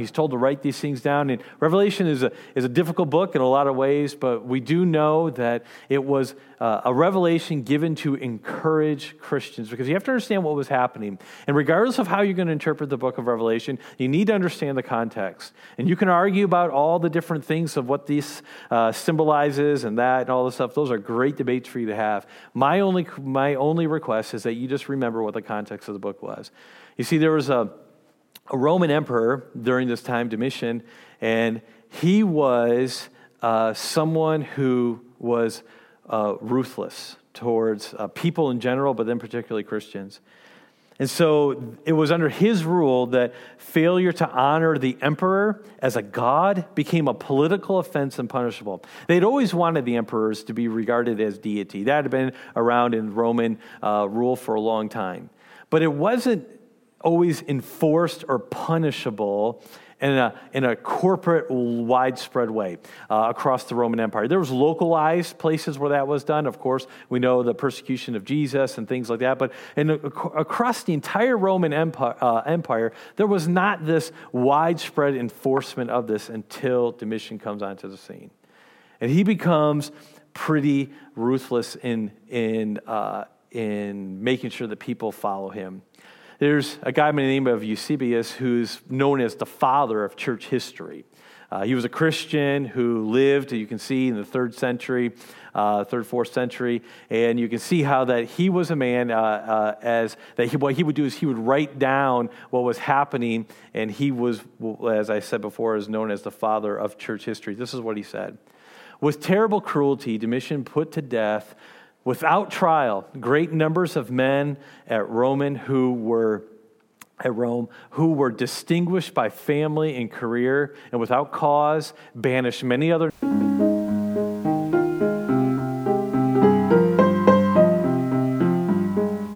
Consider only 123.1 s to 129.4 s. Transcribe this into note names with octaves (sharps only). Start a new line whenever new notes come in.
C#4
G#2
C#4
G#3 D#4
G#2
G#3
D#3
D#3 F4
G#3
C3
C3
G#3 G4
C3
G4
G2 G#4
F3 A#4
G2 C5
G2 C5
F3 D#5
C3
C3
F3
G2
G#3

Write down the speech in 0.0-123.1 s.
He's told to write these things down. And Revelation is a, is a difficult book in a lot of ways, but we do know that it was uh, a revelation given to encourage Christians because you have to understand what was happening. And regardless of how you're going to interpret the book of Revelation, you need to understand the context. And you can argue about all the different things of what this uh, symbolizes and that and all this stuff. Those are great debates for you to have. My only, my only request is that you just remember what the context of the book was was. You see, there was a, a Roman emperor during this time, Domitian, and he was uh, someone who was uh, ruthless towards uh, people in general, but then particularly Christians. And so it was under his rule that failure to honor the emperor as a god became a political offense and punishable. They'd always wanted the emperors to be regarded as deity. That had been around in Roman uh, rule for a long time but it wasn't always enforced or punishable in a, in a corporate, widespread way uh, across the Roman Empire. There was localized places where that was done. Of course, we know the persecution of Jesus and things like that. But in, across the entire Roman Empire, uh, Empire, there was not this widespread enforcement of this until Domitian comes onto the scene. And he becomes pretty ruthless in, in, uh, in making sure that people follow him. There's a guy by the name of Eusebius who's known as the father of church history. Uh, he was a Christian who lived, you can see, in the third century, uh, third, fourth century, and you can see how that he was a man uh, uh as that he, what he would do is he would write down what was happening, and he was, as I said before, is known as the father of church history. This is what he said: "With terrible cruelty, Domitian put to death." Without trial, great numbers of men at Roman who were at Rome who were distinguished by family and career and without cause banished many other